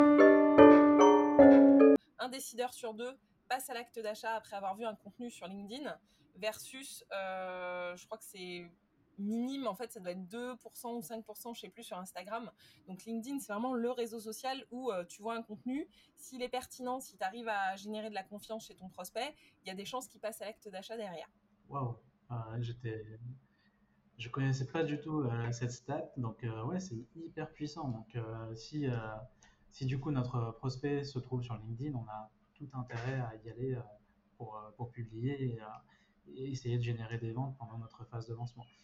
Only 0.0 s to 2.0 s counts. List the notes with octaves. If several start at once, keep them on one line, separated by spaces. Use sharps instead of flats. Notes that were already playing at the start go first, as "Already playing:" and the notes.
Already playing: D4
G4 B4 D#5
D4 F4 A4 C#5
G#4 C#5 F#5 A#5 C#6
C#4 C5 D#5 F#5
A4 D5